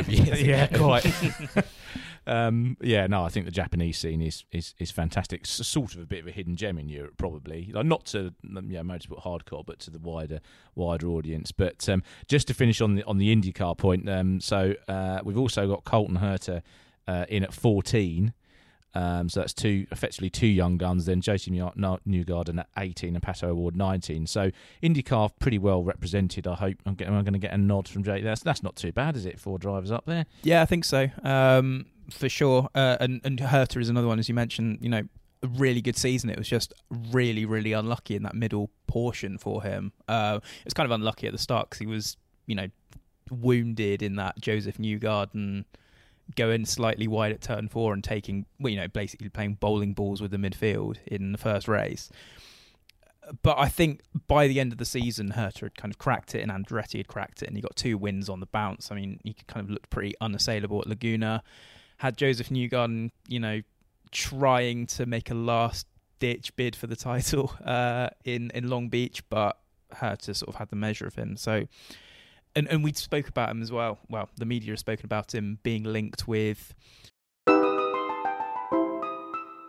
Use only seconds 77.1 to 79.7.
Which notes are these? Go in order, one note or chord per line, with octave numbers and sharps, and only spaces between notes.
D#4 G4 B4 E6
D#6
D#6
C6
A5
G5
A5
B5
E4 G4 C5 C6
D#6
E6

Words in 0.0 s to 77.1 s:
of years. yeah, quite. um, yeah, no, I think the Japanese scene is is, is fantastic. S sort of a bit of a hidden gem in Europe, probably. Like, not to um, yeah, motorsport hardcore, but to the wider wider audience. But um, just to finish on the on the IndyCar point, um, so uh, we've also got Colton Herta uh, in at fourteen. Um, so that's two, effectively two young guns. Then Jason New- New- Newgarden at 18 and Pato O'Ward 19. So IndyCar pretty well represented. I hope I'm, I'm going to get a nod from Jake. That's that's not too bad, is it? Four drivers up there. Yeah, I think so. Um, for sure. Uh, and and Herta is another one, as you mentioned. You know, a really good season. It was just really, really unlucky in that middle portion for him. Uh, it was kind of unlucky at the start because he was, you know, wounded in that Josef Newgarden going slightly wide at turn four and taking, well, you know, basically playing bowling balls with the midfield in the first race. But I think by the end of the season, Herta had kind of cracked it, and Andretti had cracked it, and he got two wins on the bounce. I mean, he kind of looked pretty unassailable at Laguna. Had Josef Newgarden, you know, trying to make a last ditch bid for the title uh, in in Long Beach, but Herta sort of had the measure of him. So, and and we spoke about him as well. Well, the media has spoken about him being linked with